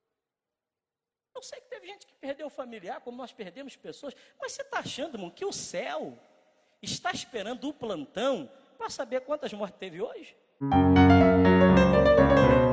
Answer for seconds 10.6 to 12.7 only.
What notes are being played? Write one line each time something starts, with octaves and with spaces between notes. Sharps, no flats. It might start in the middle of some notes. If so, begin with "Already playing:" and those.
Already playing: C#3
F#2 G5
F#2 F#5
F5
F#2 E5
F#3
C#5
C#2
C5
A#3 D5
D5
C#2 C#5
C#5
C5
B2 B4
C5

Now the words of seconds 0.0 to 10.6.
Eu sei que teve gente que perdeu familiar, como nós perdemos pessoas, mas você está achando, irmão, que o céu está esperando o plantão para saber quantas mortes teve hoje?